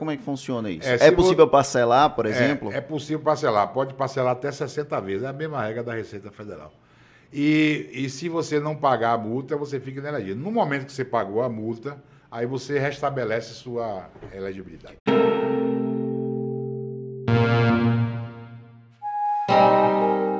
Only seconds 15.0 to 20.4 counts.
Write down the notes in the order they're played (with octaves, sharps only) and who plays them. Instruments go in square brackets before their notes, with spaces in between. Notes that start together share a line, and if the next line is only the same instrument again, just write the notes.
[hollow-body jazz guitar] C3 A3 A#4
[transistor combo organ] A#2
[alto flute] G#5
[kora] G3 C4 D#4
[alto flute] A#4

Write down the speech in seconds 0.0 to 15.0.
Como é que funciona isso? É, é possível parcelar, por é, exemplo? É, é, possível parcelar. Pode parcelar até 60 vezes. É a mesma regra da Receita Federal. E, e se você não pagar a multa, você fica inelegível. No momento que você pagou a multa, aí você restabelece sua elegibilidade.